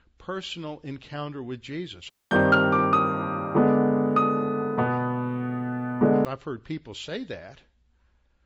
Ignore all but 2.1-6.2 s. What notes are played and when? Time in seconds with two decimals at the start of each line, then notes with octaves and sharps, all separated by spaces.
2.31 G2 D#3 G3 C4 G6
2.52 F6
2.72 D6
2.93 D#6
3.55 D3 G#3 B3
4.16 D#6
4.78 B2 B3
6.01 D3 G#3 B3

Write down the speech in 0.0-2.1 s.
personal encounter with Jesus.